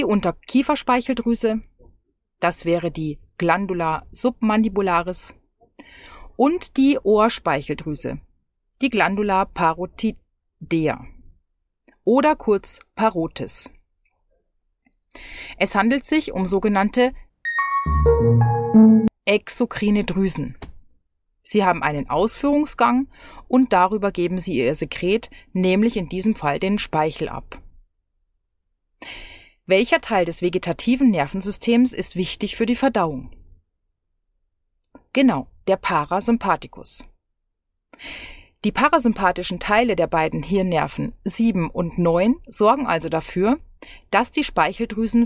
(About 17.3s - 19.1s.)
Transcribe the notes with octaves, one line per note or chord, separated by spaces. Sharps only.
A#6
C#6
D2
A#4
A#2
G#5
A3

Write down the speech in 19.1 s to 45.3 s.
exokrine Drüsen. Sie haben einen Ausführungsgang und darüber geben sie ihr Sekret, nämlich in diesem Fall den Speichel ab. Welcher Teil des vegetativen Nervensystems ist wichtig für die Verdauung? Genau, der Parasympathikus. Die parasympathischen Teile der beiden Hirnnerven 7 und 9 sorgen also dafür, dass die Speicheldrüsen